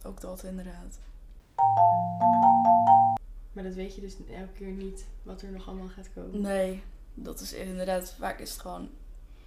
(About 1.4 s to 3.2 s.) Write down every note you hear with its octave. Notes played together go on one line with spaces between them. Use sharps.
G5 A#5
A2
F5 A5
F3
A#3 F5 A5
A5
G5 A#5
A#3
F5 A5
A2
G5 A#5